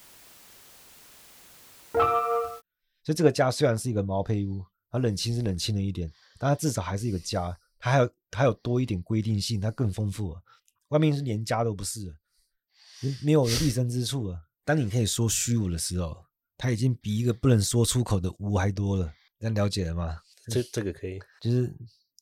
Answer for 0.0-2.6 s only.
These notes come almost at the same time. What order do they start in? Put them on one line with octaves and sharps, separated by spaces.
A#4 F5 E6 D6